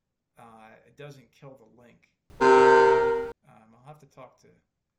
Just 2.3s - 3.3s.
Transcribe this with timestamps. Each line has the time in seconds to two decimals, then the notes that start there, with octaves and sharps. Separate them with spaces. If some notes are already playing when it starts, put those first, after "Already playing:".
2.41 C3 A#4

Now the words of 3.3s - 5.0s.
Um, I'll have to talk to